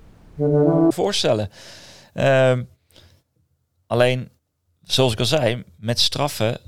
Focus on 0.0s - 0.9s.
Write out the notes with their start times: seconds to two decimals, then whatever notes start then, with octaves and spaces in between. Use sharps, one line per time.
0.37 D3
0.50 D3
0.65 E3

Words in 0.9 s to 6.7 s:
voorstellen. Ehm, alleen, zoals ik al zei, met straffen